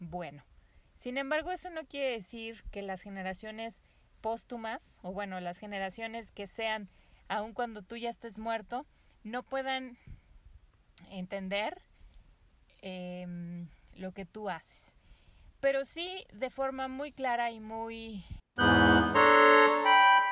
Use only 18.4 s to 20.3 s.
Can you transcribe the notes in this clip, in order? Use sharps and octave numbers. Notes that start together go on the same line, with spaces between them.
E2 G#2 B3 F#6 G6
D4 A4 C#5 A#5 C6
G5 B5